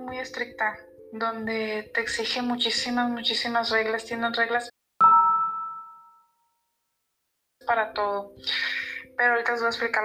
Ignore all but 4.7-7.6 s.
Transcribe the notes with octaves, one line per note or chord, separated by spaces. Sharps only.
A#5 E6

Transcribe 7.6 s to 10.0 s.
para todo. Pero ahorita os voy a explicar